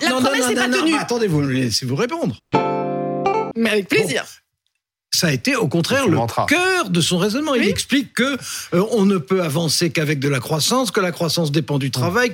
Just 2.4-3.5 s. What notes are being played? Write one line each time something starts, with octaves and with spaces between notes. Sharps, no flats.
D3 G3 C4 F4 A4
G4
A4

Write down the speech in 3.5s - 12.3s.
Mais avec plaisir. Ça a été au contraire le cœur de son raisonnement. Il explique que euh, on ne peut avancer qu'avec de la croissance, que la croissance dépend du travail,